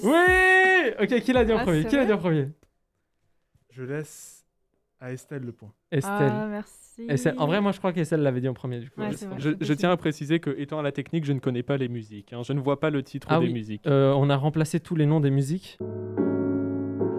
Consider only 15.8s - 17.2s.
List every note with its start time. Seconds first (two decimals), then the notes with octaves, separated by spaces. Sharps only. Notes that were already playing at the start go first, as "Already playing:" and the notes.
Already playing: G#2 F#3 A3
16.17 G#2 F#3 A3 C#4
16.99 A2 F#3 A3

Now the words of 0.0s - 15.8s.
Oui Ok, qui l'a dit en Ah, premier? c'est Qui l'a dit en premier? Je laisse à Estelle le point. Estelle. Ah, merci. Estelle. En vrai, moi je crois qu'Estelle l'avait dit en premier du coup. Ouais, je vrai. tiens à préciser que, étant à la technique, je ne connais pas les musiques. hein. Je ne vois pas le titre Ah des oui. musiques. Euh, on a remplacé tous les noms des musiques.